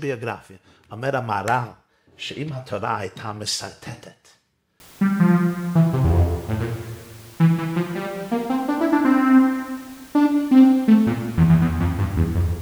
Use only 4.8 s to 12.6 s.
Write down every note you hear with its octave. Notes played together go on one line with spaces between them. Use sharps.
G3
F3
E3
C3
E2
F2
A2
A#2
E3
E3
F3
G3
A#3
C4
D4
E4
D4
C4
D4
C4
A3
A#2
E2
E2
E2
F2
G2
E2
F2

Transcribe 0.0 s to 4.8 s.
ביוגרפיה. אומר המהר"ל, שאם התורה הייתה משרטטת